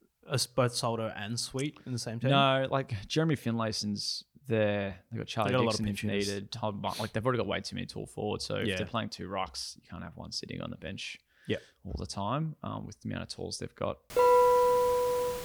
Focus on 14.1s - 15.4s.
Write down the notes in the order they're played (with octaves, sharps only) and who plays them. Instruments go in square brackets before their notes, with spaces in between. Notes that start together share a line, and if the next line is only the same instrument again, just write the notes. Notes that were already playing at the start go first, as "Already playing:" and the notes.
[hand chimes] B4 B5